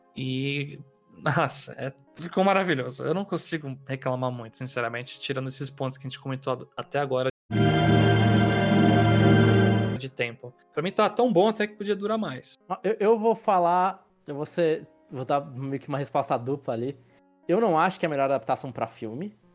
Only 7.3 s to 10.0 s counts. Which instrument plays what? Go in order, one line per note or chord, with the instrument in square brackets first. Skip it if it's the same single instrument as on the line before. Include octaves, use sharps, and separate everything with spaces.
[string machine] D#2 A2 G3 F5 G6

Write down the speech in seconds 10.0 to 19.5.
de tempo. Pra mim tá tão bom até que podia durar mais. Eu, eu vou falar. Eu vou ser. Vou dar meio que uma resposta dupla ali. Eu não acho que é a melhor adaptação pra filme.